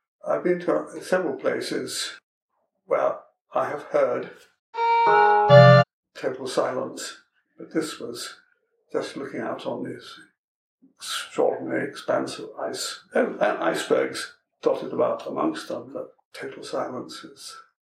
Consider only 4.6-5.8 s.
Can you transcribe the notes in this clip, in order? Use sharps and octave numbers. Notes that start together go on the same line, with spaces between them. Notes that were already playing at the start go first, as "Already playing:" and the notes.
A#4
G#3 C#6 E6
C3 E3 F3 D5 F5